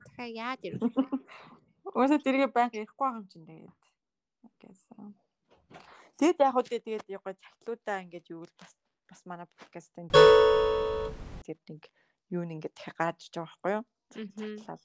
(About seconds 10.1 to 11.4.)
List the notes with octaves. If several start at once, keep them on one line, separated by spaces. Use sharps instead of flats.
D#4 A4 B4 C#5